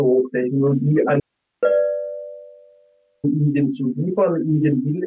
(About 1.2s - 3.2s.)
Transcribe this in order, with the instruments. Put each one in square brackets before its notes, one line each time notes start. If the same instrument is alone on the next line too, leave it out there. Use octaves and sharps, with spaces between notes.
[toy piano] B4 D5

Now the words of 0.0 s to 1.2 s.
Hochtechnologie an